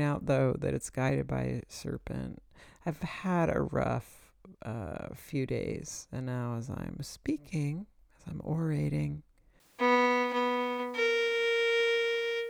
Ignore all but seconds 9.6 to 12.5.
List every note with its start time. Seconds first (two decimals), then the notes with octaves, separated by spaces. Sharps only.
9.80 B3
10.33 B3
10.96 A#4